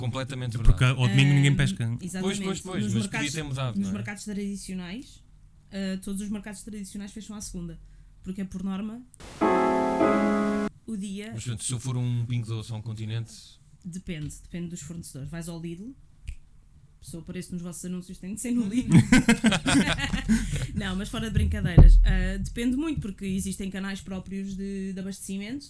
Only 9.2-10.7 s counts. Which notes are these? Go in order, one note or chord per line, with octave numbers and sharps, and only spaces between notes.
F#3 A3 C4 E4 G#4
G#3 C#4 E4 G#4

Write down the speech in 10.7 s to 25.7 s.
o dia Mas portanto, se eu for um pingo doce a um continente, depende, depende dos fornecedores. Vais ao Lidl, Se eu apareço nos vossos anúncios, tem de ser no livro. não, mas fora de brincadeiras. ah, depende muito, porque existem canais próprios de, de abastecimento.